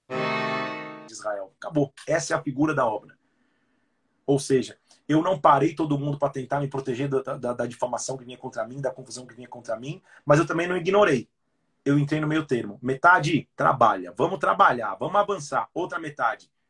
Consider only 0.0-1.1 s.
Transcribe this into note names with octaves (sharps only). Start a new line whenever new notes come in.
C3 D#3 A3 D#4 F#4 A4